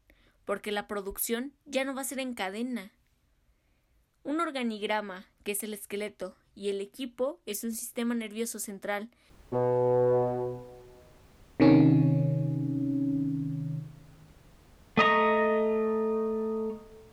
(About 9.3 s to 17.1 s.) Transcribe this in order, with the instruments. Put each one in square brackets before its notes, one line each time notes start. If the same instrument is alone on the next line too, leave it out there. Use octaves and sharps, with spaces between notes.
[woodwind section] B2
[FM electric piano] C3 D#3 C#4
[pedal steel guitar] A3 D#5 A#5 C#6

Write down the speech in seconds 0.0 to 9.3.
porque la producción ya no va a ser en cadena. Un organigrama, que es el esqueleto, y el equipo es un sistema nervioso central